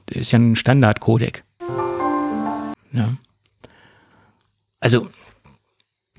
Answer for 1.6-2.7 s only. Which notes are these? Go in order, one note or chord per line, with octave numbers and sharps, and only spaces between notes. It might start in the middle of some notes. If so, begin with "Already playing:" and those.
Already playing: F4
C3
A5 D6
D4 G5 C6
A3
F5 A5